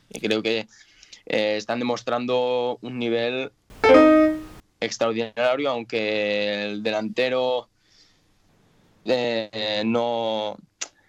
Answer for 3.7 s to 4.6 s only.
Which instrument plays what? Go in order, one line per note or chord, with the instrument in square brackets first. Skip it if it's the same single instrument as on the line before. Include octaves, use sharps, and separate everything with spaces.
[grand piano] A4
C4
D#4